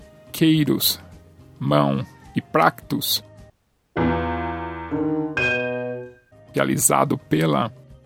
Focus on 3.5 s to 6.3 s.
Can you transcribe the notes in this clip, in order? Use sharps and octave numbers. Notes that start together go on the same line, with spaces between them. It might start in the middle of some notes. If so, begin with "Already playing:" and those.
E2 E3 F4
D3 D#3
B2 G6 D#7 E7